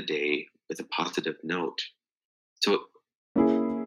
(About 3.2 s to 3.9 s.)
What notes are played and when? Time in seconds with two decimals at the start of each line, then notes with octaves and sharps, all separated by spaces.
3.36 A#3 C#4 E4 G#4